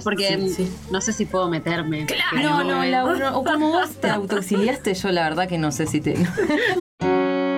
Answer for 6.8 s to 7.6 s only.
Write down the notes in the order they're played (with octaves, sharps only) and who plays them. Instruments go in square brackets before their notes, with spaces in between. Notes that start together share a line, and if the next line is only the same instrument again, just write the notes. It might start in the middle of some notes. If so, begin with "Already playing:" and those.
[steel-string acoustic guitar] F#3 [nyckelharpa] C#4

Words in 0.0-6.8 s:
porque Sí, sí. no sé si puedo meterme. pero- No, no, Laura, o como vos te autoexiliaste, yo la verdad que no sé si te.